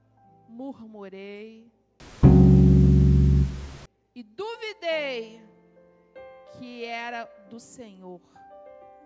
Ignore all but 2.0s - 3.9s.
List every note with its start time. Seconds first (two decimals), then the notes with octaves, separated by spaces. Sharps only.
2.23 C#2 C#3 F#3 C4